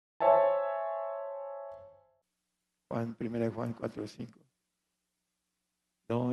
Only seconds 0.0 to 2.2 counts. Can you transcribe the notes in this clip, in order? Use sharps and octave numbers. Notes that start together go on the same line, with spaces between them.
C5 C#5 E5 G#5 A5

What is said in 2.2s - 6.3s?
Juan, primera de Juan 4.5. No,